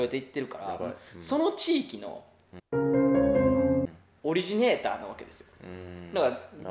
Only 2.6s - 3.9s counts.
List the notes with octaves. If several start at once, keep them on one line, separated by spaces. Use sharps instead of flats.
C#3 A#4
C#3 C5
C5
C#2 C#5
F2 C5
C#3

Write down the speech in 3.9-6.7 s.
オリジネーターなわけですよ。うん。だからなるほどね。